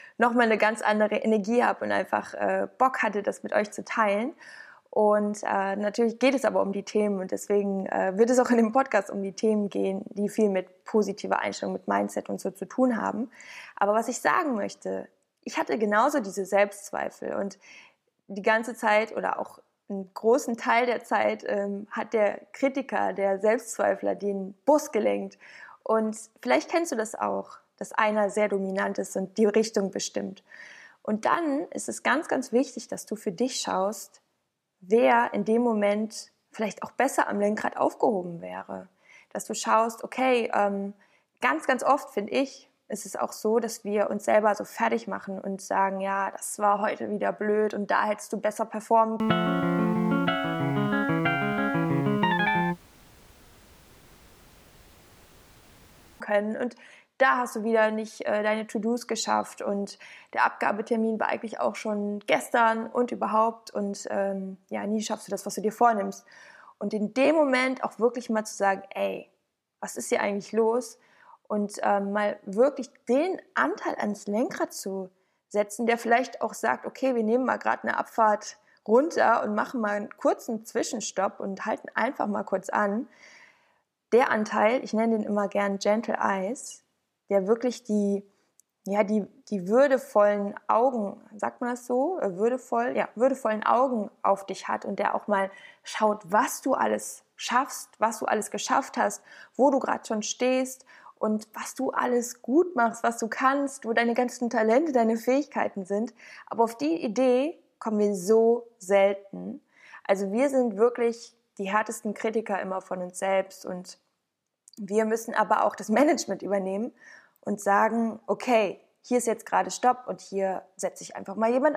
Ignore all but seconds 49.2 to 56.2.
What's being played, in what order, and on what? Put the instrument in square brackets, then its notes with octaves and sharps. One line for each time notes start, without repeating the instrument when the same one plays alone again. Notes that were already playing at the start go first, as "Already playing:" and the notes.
Already playing: [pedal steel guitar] A3
F3 E5 F#5
C#4
F3
A3
F3
C#4
C#4 E5 F#5
E3
C#3
G#3
C#4
E3
C#3 F5 G5
G#3
C#4
E3
C#3
G#3
F3 A#5
A5
G#3 G#5
G5 A5
F3